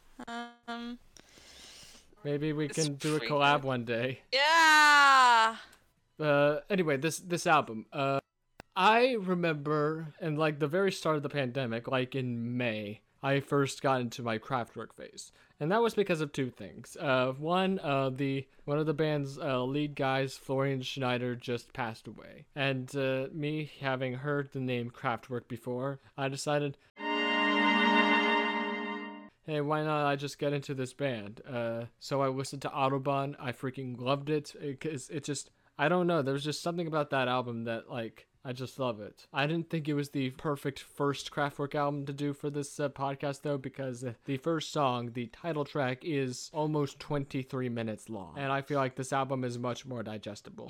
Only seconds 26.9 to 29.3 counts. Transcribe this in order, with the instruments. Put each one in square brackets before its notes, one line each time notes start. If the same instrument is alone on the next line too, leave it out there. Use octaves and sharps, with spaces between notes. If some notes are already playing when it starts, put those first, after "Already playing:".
[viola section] G#3 A#3 D4 A#5 C6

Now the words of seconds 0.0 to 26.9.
Um. Maybe we It's can do a collab one day. Yeah. Uh, anyway, this this album. Uh, I remember in like the very start of the pandemic, like in May, I first got into my Kraftwerk phase, and that was because of two things. Uh, one, uh, the one of the band's uh, lead guys, Florian Schneider, just passed away, and uh, me having heard the name Kraftwerk before, I decided.